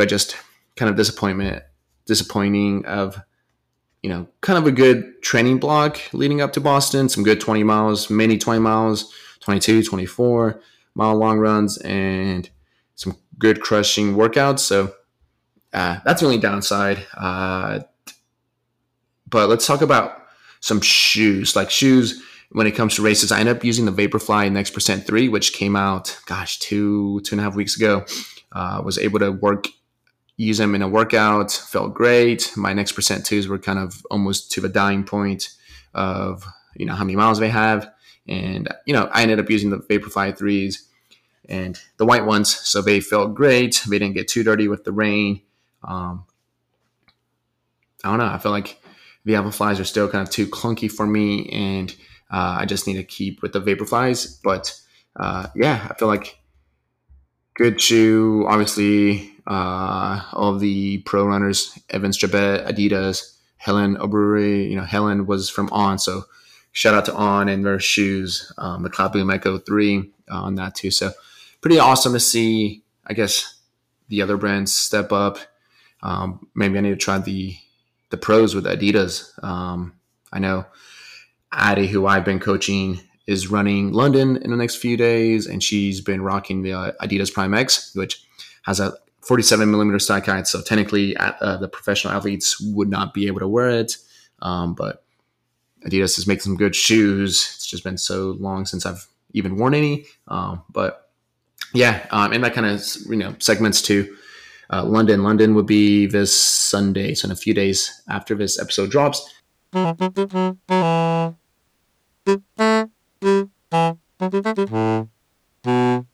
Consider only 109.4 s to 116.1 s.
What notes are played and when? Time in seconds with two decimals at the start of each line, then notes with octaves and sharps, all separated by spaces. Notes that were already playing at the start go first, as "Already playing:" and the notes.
109.75 F#3
109.85 E3
110.01 F#3
110.17 G3
110.33 F#3
110.70 F#3
110.82 E3
112.27 G3
112.60 A3
113.24 G3
113.73 E3
114.21 F#3
114.33 G3
114.45 A3
114.58 G3
114.70 A2
115.67 B2